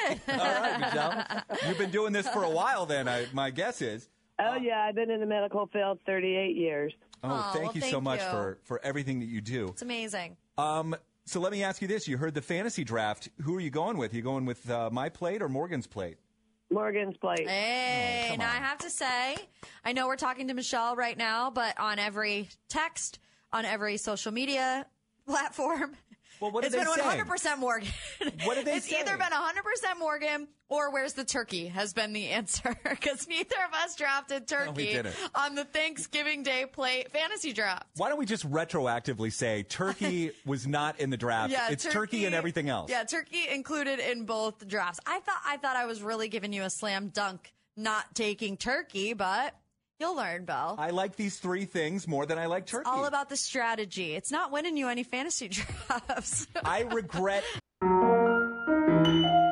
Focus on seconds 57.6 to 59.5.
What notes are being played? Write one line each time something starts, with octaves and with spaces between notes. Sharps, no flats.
F#3
A#3
F6
D#4
E3
F#7
F5